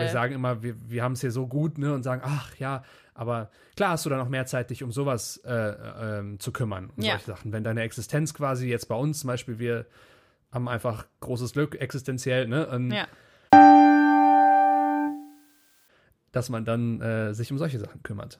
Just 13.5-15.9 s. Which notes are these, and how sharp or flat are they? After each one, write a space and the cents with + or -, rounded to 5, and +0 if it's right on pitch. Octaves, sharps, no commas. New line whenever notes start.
D4 +0 G5 -5